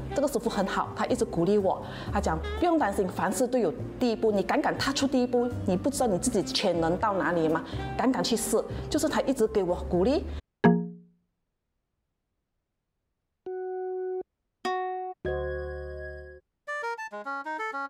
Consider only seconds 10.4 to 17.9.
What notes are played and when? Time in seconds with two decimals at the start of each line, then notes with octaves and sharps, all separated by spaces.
10.64 F3 A#3 G#4
13.46 F#4
14.65 F#4
15.25 D2 F#4 C5 D#5 G#6
16.68 D5
16.83 A#4
16.98 A5
17.12 G#3
17.25 C#4
17.45 D#4
17.59 A4
17.73 C#4